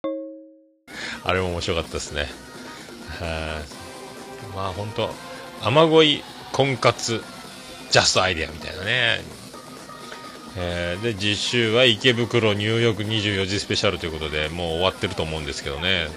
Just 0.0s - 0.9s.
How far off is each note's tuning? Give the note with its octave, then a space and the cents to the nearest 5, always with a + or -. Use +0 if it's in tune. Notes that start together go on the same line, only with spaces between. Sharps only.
D#4 +35 C#5 -30